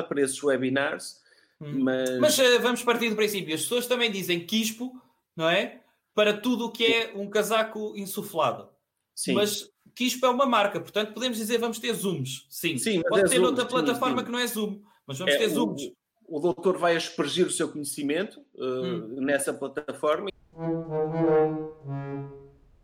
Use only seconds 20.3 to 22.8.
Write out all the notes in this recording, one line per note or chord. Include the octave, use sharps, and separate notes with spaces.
E3
D#3
E3
D#3
C#3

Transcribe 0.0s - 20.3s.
para esses webinars. Mas, Mas uh, vamos partir do princípio. As pessoas também dizem quispo, não é? Para tudo o que é um casaco insuflado. Sim. Mas Quispo é uma marca, portanto podemos dizer vamos ter zooms. Sim, sim pode é ter zoom, outra plataforma sim. que não é zoom, mas vamos é, ter zooms. O, o doutor vai aspergir o seu conhecimento uh, hum. nessa plataforma